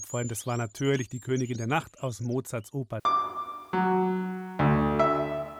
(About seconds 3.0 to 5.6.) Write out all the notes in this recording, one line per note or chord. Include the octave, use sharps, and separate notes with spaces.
D6
F#3
D2
E5